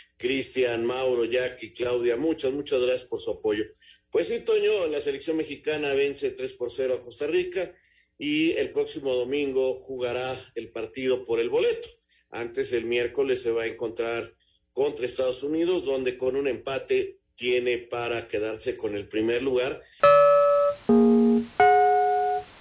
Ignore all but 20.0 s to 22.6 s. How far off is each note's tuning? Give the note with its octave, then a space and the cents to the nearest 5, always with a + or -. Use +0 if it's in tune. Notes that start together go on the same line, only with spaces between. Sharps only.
D5 -40 E6 -25
A#3 +0 G#4 -15
G#4 +0 F#5 -25